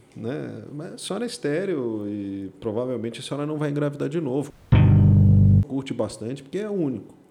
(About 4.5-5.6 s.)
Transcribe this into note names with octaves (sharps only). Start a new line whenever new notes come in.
G1 G2 B2 D#3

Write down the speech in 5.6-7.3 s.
curte bastante, porque é único.